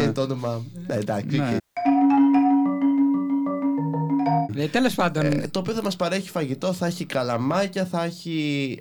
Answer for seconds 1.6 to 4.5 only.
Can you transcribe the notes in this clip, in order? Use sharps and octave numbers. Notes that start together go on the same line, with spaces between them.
F5
C#4 F#5
C#4
G#5
C#4
C#4 F#5
C#4
F#3
C#4
C#4
F#3
C#4
F#3
C#4
D#3
D#3
C#4
F#5
D#3 F5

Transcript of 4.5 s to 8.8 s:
οκ. Ε, Τέλος πάντων, Ε, το οποίο θα μας παρέχει φαγητό, θα έχει καλαμάκια, θα έχει